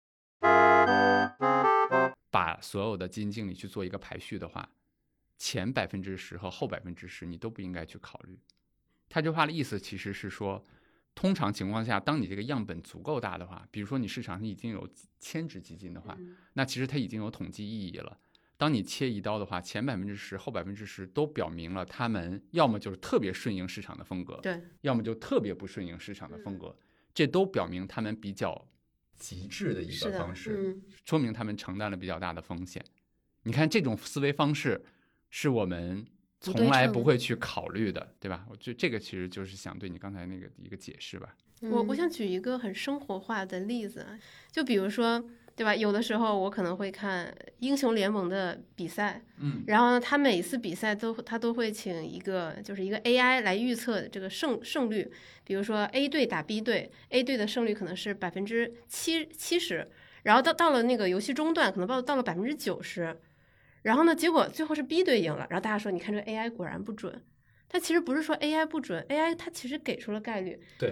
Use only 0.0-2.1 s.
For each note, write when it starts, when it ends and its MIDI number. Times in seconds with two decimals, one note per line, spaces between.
0.43 0.84 42
0.43 0.84 65
0.43 0.84 68
0.43 0.84 76
0.87 1.24 43
0.87 1.24 59
0.87 1.24 91
1.41 1.62 49
1.41 1.62 60
1.41 1.62 68
1.63 1.84 67
1.63 1.84 69
1.91 2.05 48
1.91 2.05 54
1.91 2.05 72